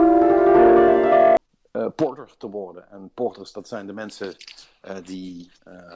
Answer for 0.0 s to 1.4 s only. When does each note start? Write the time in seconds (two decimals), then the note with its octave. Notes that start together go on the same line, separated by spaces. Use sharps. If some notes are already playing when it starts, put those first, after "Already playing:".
Already playing: G3 E4 F4 G4
0.21 A4
0.30 G4
0.38 F4
0.46 G4
0.54 A#3 D4 F4 A4
0.65 C#5
0.76 D5
0.87 E5
0.96 F5
1.03 E5
1.12 D5
1.20 C#5